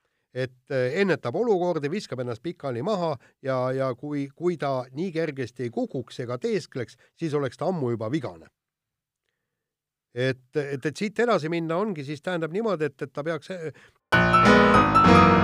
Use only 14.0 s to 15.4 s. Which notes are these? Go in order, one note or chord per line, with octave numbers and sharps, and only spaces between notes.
A#1 F#6
E6
A#2 G#3 B3
G#1 D#6
E6
F#2 E3 A#3
D#6